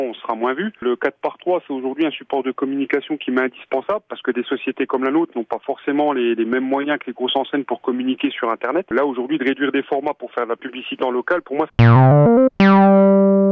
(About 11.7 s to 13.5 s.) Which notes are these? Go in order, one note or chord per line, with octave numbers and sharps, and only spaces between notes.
A#2
C3
D3
A#3
C4
G3